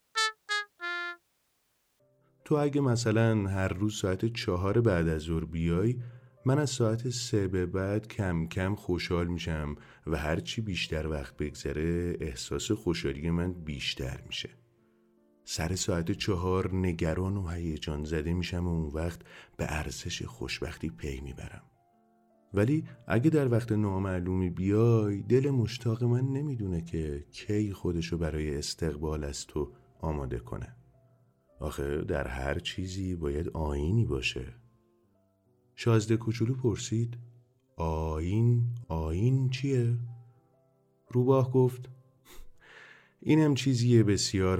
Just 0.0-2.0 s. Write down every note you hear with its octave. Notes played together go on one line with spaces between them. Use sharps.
A4
G#4
F4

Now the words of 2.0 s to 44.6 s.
تو اگه مثلا هر روز ساعت چهار بعد از ظهر بیای من از ساعت سه به بعد کم کم خوشحال میشم و هرچی بیشتر وقت بگذره احساس خوشحالی من بیشتر میشه. سر ساعت چهار نگران و هیجان زده میشم و اون وقت به ارزش خوشبختی پی می‌برم. ولی اگه در وقت نامعلومی بیای دل مشتاق من نمی‌دونه که کی خودشو برای استقبال از تو آماده کنه. آخه در هر چیزی باید آینی باشه. شازده کوچولو پرسید آین آین چیه؟ روباه گفت اینم چیزیه بسیار